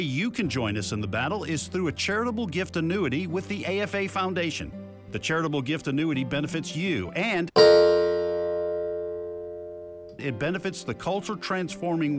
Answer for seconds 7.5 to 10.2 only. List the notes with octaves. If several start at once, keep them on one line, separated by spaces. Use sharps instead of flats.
F2 A#4